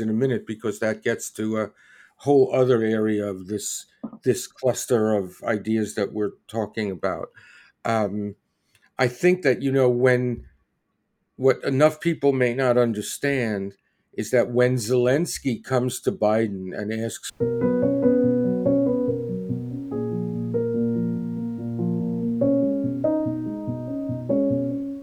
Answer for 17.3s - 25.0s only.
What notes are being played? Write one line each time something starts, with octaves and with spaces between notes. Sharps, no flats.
B2 A#4
F#3 B3 B4
B2 C#4 C#5
B3 C#4 B4
B2
F#3
B2 C#4 C#5
B3 C#4 B4
B2 A#4
F#3
B2
C#4
A#2 G#4
F3
A#2
A#3 A#4
A#2
F3
A#2
A#3
A#2
F3
A#2
A#3
B2 C#4 C#5
G#3
B2
C#4 D#4 D#5
B2
G#3
B2
C#4
B2
G#3 C#4 C#5
B2
C#4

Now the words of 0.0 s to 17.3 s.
in a minute because that gets to a whole other area of this this cluster of ideas that we're talking about. Um, I think that you know when what enough people may not understand is that when Zelensky comes to Biden and asks